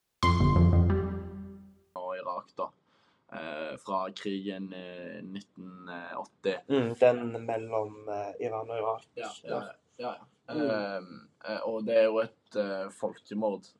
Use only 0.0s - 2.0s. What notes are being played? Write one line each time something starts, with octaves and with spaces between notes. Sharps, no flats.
F2 C6
G1
F2
F2
G3